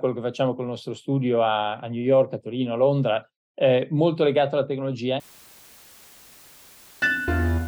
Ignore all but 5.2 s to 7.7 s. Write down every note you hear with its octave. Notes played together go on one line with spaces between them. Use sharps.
F#6 A6 E7
E2 F4